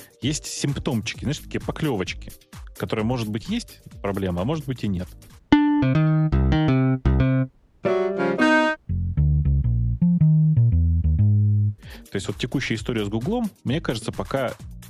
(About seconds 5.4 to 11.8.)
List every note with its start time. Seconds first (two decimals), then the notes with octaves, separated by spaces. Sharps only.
5.52 D4
5.82 C3
5.95 D#3
6.32 C2
6.52 D#3
6.68 C3
7.05 C2
7.20 C3
7.85 F#3 G3 D5 E5
8.16 C#3 F3
8.38 B3 D#4 F#4 C5
8.89 F1
9.17 D2
9.45 C#2
9.64 A#1
10.02 F3
10.21 D#3
10.57 A#2
10.72 E2
11.04 D#2
11.19 G#2